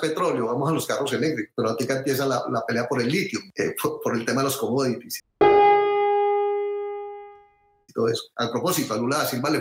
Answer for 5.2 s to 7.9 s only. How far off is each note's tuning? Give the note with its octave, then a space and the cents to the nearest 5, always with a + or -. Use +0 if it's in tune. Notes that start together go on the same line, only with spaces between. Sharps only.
G#4 -30